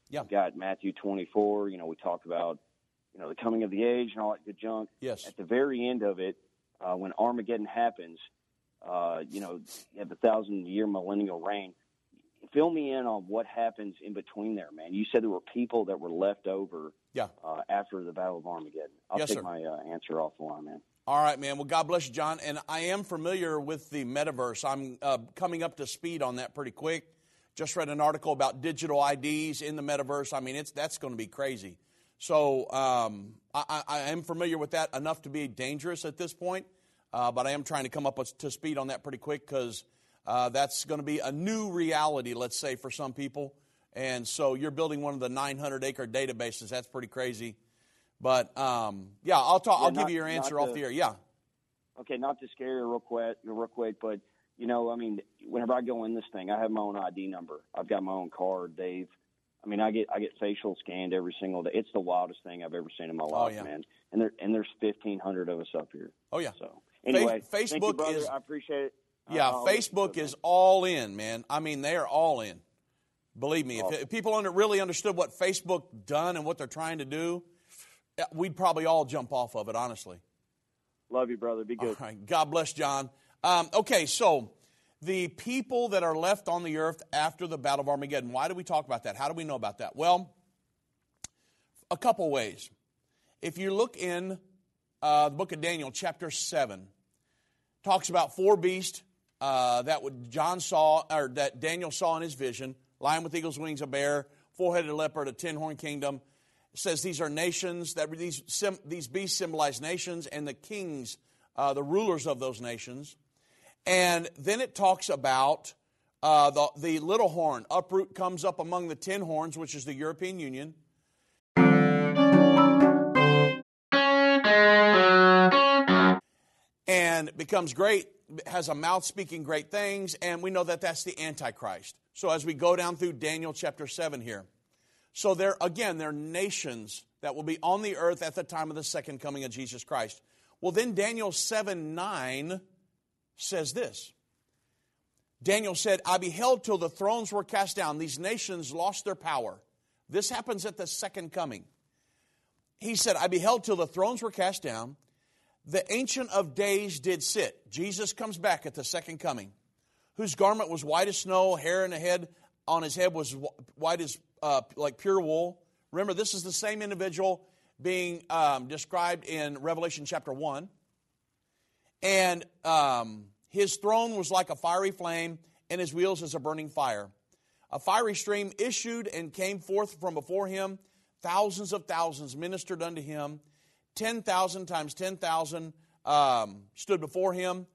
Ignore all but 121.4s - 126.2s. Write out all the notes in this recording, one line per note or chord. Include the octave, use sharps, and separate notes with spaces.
D3 D#3 F3 G3 C4
C#4 D5
D#3 F#3 D4
A#5 B5 E6
D4 F#4
D3 C4 C5
C#4
G#3
F#3
C#4
F#2